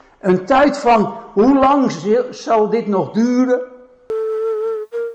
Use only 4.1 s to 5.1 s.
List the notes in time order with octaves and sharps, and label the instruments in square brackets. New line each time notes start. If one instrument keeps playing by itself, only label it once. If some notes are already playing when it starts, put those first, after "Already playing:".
Already playing: [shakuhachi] A4
A#4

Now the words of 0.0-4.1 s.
Een tijd van hoe lang zal dit nog duren?